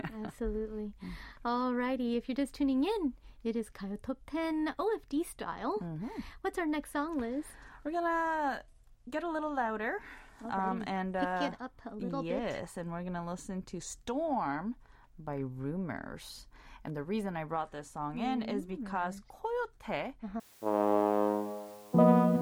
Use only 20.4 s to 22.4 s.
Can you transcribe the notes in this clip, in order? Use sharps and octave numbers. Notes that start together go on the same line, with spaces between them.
G#2
F3 A#3 B3 D#5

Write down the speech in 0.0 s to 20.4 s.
absolutely. Alrighty, if you're just tuning in, it is Gayo Top 10 OFD style. Mm-hmm. What's our next song, Liz? we're gonna get a little louder um and Pick uh it up a little bit. yes and we're gonna listen to storm by rumors and the reason i brought this song in is because coyote Uh-huh.